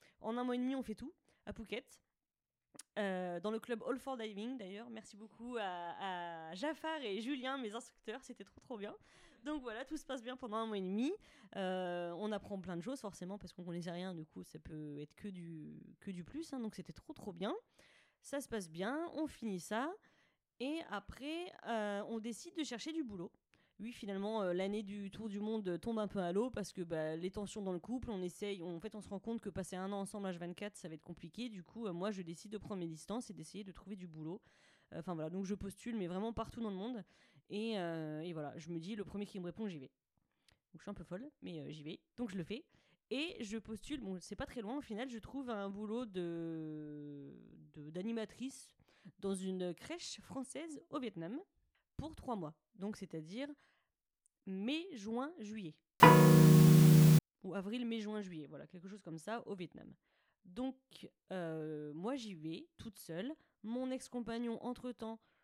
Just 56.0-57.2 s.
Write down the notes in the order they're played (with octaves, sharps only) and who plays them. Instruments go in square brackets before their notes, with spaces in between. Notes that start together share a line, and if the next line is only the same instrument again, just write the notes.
[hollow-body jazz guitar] D#2 D#3 F#3 B4 B5